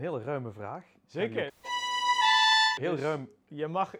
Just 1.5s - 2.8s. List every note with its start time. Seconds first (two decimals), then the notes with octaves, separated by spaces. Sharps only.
1.67 B5
2.23 A5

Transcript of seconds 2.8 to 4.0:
Heel dus ruim... Je mag